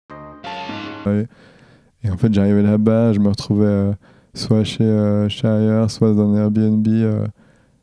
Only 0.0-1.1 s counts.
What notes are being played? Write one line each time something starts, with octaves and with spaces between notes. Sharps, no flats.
D2 C5 D#5
F#2 G#3 C#5 F5 A5
G#2 C#4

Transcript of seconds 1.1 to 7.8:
avait- Et en fait, j'arrivais là-bas, je me retrouvais euh, soit chez, euh, ailleurs, soit dans un Airbnb euh,